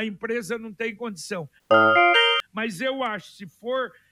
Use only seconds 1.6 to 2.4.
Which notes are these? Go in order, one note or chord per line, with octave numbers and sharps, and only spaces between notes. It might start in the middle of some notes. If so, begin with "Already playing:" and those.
A2 C#5 D#6 F6
F4 C7 D7
A#4 G6 A#6 F7 G7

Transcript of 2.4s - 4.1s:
Mas eu acho, se for